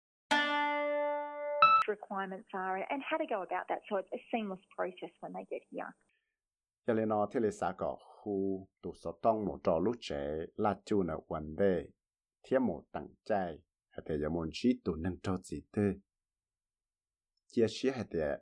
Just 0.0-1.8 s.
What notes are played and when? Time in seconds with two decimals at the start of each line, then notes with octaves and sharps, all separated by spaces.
0.31 D4
1.62 E6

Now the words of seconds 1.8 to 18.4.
requirements are, and how to go about that. So it's a seamless process when they get here. Cho nên nó thì là sao có khu tụ sở tông một trò lúc trẻ là chú nợ quần đề thiết một tặng trai hay thì giờ muốn chỉ tụ nâng cho gì tư. Chia sẻ hay thì